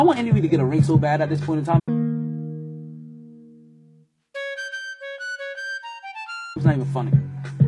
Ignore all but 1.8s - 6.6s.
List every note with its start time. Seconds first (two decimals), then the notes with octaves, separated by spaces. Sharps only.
1.88 D#3 A#3
4.35 C#5
4.57 G6
4.72 G6
5.01 C#5
5.19 F#6
5.39 C#5
5.56 G6
5.83 A#5
6.03 G5
6.15 A5
6.28 F6